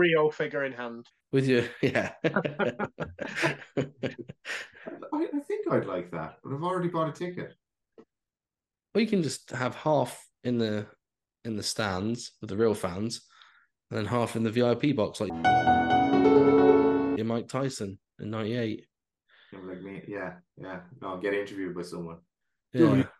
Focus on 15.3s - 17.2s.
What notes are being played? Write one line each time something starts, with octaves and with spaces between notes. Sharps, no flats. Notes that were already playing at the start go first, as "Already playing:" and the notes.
Already playing: E2
E1 F#5
E2 F#5
C#3 F#5
C#2 F#4
A4
C#3 A4
A4
C#4 F#4
A4
A3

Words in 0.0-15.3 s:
real figure in hand. with you. Yeah. I, I think I'd like that, but I've already bought a ticket. Or you can just have half in the in the stands with the real fans, and then half in the VIP box, like